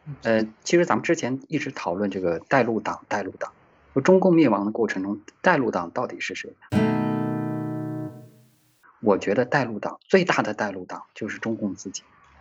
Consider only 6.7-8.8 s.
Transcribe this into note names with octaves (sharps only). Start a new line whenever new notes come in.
B2 D#3 F3 A3 A#3